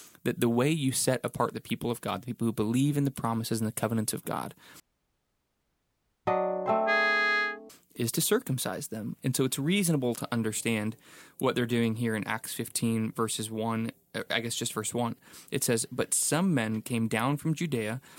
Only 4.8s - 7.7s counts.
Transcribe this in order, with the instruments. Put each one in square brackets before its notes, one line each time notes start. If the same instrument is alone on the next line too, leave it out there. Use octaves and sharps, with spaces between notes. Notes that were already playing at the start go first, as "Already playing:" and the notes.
[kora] F#3 D4 D#5
A3 C4 C5
[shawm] G#4